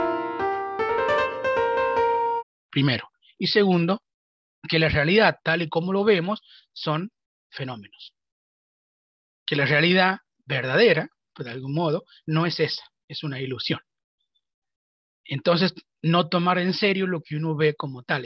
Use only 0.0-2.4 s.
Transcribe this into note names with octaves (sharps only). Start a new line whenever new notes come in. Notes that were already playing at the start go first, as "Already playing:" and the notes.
Already playing: E4 F4 A#4
G4
A4
A#4
C5
D5
C5
C5
A#4
C5
A#4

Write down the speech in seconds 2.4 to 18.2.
primero. Y segundo, que la realidad tal y como lo vemos son fenómenos. Que la realidad verdadera, de algún modo, no es esa, es una ilusión. Entonces, no tomar en serio lo que uno ve como tal.